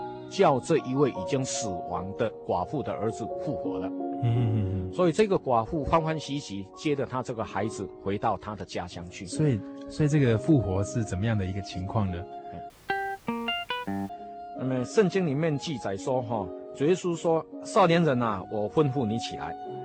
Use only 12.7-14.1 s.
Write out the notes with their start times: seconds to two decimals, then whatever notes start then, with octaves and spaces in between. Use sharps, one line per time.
12.90 G4
13.28 A#3
13.48 F5
13.70 B4
13.87 G2